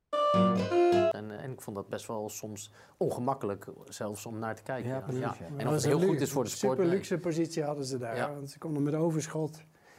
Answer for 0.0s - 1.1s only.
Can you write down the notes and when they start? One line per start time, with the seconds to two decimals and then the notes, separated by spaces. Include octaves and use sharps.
0.13 D5
0.34 A#2 F#3 A#3
0.55 B4 C5 D#5
0.71 F4
0.92 G#4 E5